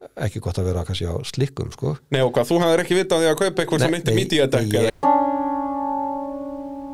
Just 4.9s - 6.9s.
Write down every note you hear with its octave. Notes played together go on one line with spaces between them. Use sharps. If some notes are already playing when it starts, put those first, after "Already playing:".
C#4 D4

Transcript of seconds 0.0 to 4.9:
ekki gott að vera kannski á slikkum sko. Nei og hvað, þú hafðir ekki vitað því að kaupa eitthvað svona intermediate-dekk eða ég,